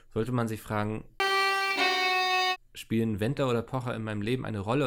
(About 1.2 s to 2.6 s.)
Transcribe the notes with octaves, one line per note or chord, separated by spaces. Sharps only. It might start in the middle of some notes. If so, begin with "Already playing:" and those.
Already playing: G4
F#4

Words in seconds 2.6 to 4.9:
spielen Wendler oder Pocher in meinem Leben eine Rolle?